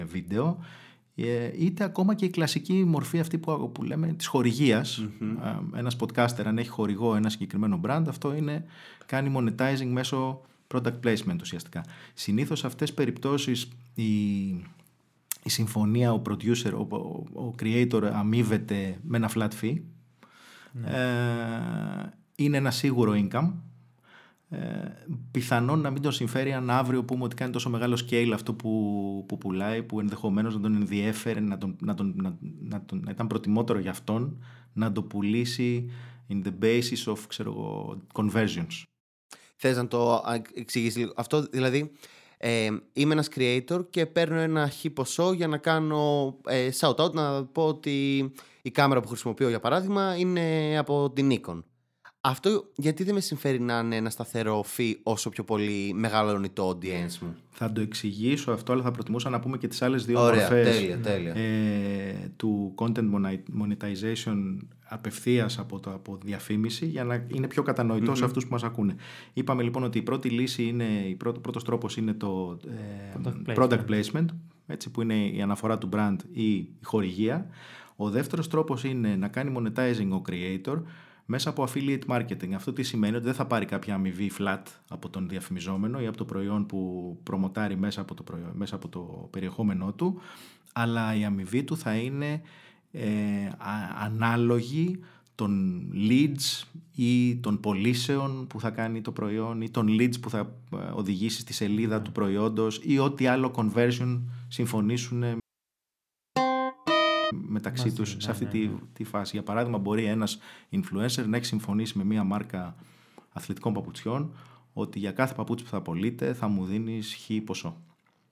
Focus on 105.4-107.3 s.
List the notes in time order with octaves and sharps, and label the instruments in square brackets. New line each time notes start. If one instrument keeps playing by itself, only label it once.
[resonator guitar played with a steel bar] C4
[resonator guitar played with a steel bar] E4 [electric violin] D#5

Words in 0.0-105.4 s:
βίντεο ε, είτε ακόμα και η κλασική μορφή αυτή που, που λέμε της χορηγίας mm-hmm. ένας podcaster αν έχει χορηγό ένα συγκεκριμένο brand αυτό είναι κάνει monetizing μέσω product placement ουσιαστικά συνήθως αυτές τις περιπτώσεις η, η συμφωνία ο producer, ο, ο, creator αμείβεται με ένα flat fee ναι. ε, είναι ένα σίγουρο income ε, πιθανόν να μην τον συμφέρει αν αύριο πούμε ότι κάνει τόσο μεγάλο scale αυτό που, που πουλάει που ενδεχομένως να τον ενδιέφερε να, τον, να, τον, να, να, τον, να ήταν προτιμότερο για αυτόν να το πουλήσει in the basis of ξέρω, conversions. Θες να το εξηγήσεις λίγο. Αυτό δηλαδή ε, είμαι ένας creator και παίρνω ένα χι ποσό για να κάνω ε, shout out να πω ότι η κάμερα που χρησιμοποιώ για παράδειγμα είναι από την Nikon. Αυτό γιατί δεν με συμφέρει να είναι ένα σταθερό φύ όσο πιο πολύ μεγαλώνει το audience μου; Θα το εξηγήσω αυτό, αλλά θα προτιμούσα να πούμε και τις άλλες δύο Ωραία, μορφές τέλεια, τέλεια. Ε, του content monetization απευθείας από, το, από διαφήμιση για να είναι πιο κατανοητός mm-hmm. σε αυτούς που μας ακούνε. Είπαμε λοιπόν ότι η πρώτη λύση είναι, η πρώτο, πρώτος τρόπος είναι το ε, product, placement. product placement, έτσι, που είναι η αναφορά του brand ή η χορηγία. Ο δεύτερος τρόπος είναι να κάνει monetizing ο creator, μέσα από affiliate marketing. Αυτό τι σημαίνει ότι δεν θα πάρει κάποια αμοιβή flat από τον διαφημιζόμενο ή από το προϊόν που προμοτάρει μέσα από το, προϊόν, μέσα από το περιεχόμενό του, αλλά η αμοιβή του θα είναι ε, ανάλογη των leads ή των πωλήσεων που θα κάνει το προϊόν ή των leads που θα ε, οδηγήσει στη σελίδα του προϊόντος ή ό,τι άλλο conversion συμφωνήσουν